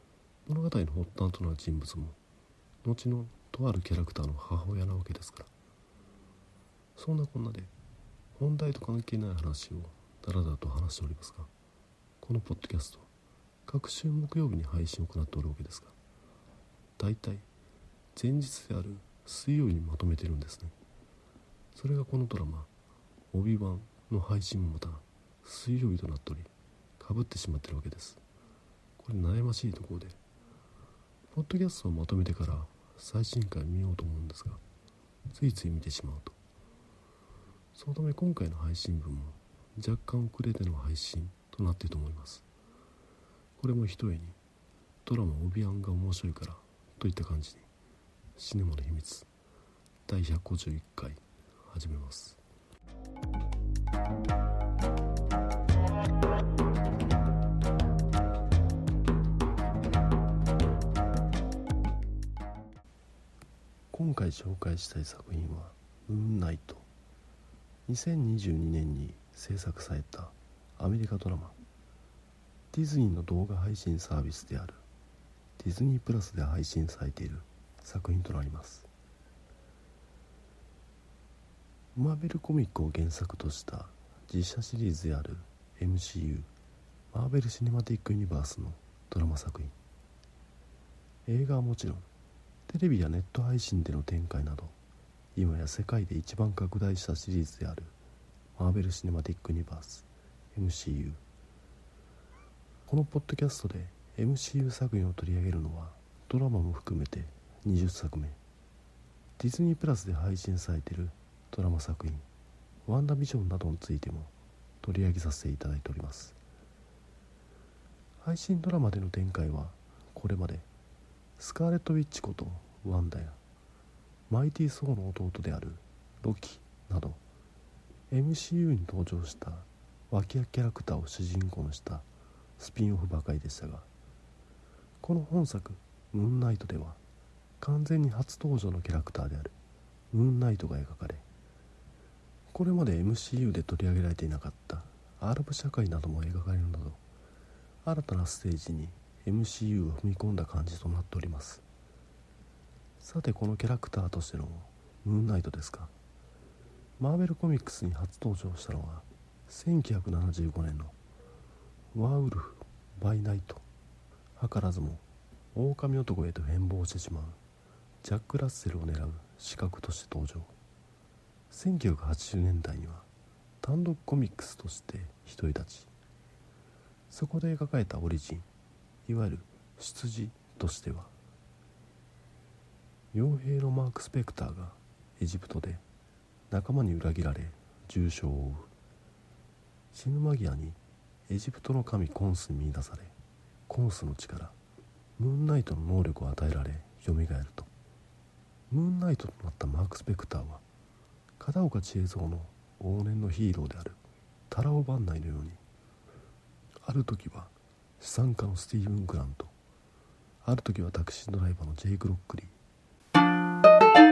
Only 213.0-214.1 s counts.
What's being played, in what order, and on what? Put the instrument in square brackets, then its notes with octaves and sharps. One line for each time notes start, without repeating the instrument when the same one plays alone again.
[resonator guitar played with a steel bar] F3 D4
[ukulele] D#5
A4
[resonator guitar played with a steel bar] D#4 D5 F5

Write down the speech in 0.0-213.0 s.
物語の発端となる人物も後のとあるキャラクターの母親なわけですから。そんなこんなで本題と関係ない話をだらだらと話しておりますがこのポッドキャスト各週木曜日に配信を行っておるわけですが大体前日である水曜日にまとめてるんですね。それがこのドラマ「オビワン」の配信もまた水曜日となっておりかぶってしまってるわけです。これ悩ましいところでポッドキャストをまとめてから最新回見ようと思うんですがついつい見てしまうと。そのため今回の配信分も若干遅れての配信となっていると思います。これもひとえにドラマ「オビアン」が面白いからといった感じにシネマの秘密 第151回 始めます。今回紹介したい作品は「ムーンナイト」2022年に制作された アメリカドラマ。ディズニーの動画配信サービスであるディズニープラスで配信されている作品となります。マーベルコミックを原作とした実写シリーズである MCU マーベル・シネマティック・ユニバースのドラマ作品。映画はもちろんテレビやネット配信での展開など今や世界で一番拡大したシリーズであるマーベル・シネマティック・ユニバース MCU このポッドキャストで MCU 作品を取り上げるのは ドラマも含めて 20作目。ディズニープラスで配信されているドラマ作品「ワンダビジョン」などについても取り上げさせていただいております。配信ドラマでの展開はこれまでスカーレット・ウィッチことワンダやマイティー・ソーの弟であるロキなど MCU に登場した 脇役キャラクターを主人公にしたスピンオフばかりでしたがこの本作「ムーンナイト」では完全に初登場のキャラクターであるムーンナイトが描かれ これまで MCU で取り上げられていなかった アラブ社会なども描かれるなど新たなステージに MCU を踏み込んだ感じとなっております。さてこのキャラクターとしてのムーンナイトですか。マーベルコミックスに初登場したのは 1975年の ワーウルフ・バイナイト。図らずも狼男へと変貌してしまうジャック・ラッセルを狙う資格として登場。1980年代には 単独コミックスとして独り立ち。そこで描かれたオリジンいわゆる出自としては傭兵のマーク・スペクターがエジプトで仲間に裏切られ重傷を負う。死ぬ間際にエジプトの神コンスに見出されコンスの力ムーンナイトの能力を与えられ蘇ると。ムーンナイトとなったマーク・スペクターは片岡千恵蔵の往年のヒーローであるタラオ番内のようにある時は資産家のスティーブン・グラント。ある時はタクシードライバーのジェイク・ロックリー。